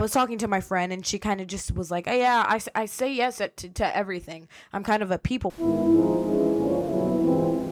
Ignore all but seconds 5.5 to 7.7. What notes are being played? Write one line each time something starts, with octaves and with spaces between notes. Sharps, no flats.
G#2 D#3 G#3 B3 E4
G#2 F3 G#3 C4 D#4
E3 G#3 C#4
G2 D3 F3 A#3 C#4
B2 F#3 B3 E4
G2 E3 G#3 C4 F4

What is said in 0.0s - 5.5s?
was talking to my friend and she kind of just was like, oh, yeah, I, I say yes to, to everything. I'm kind of a people